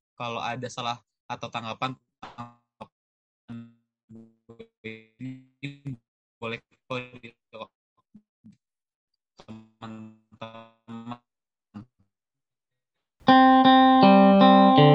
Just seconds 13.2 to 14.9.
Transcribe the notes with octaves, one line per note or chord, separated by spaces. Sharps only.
C4
C4
G3
C4
D3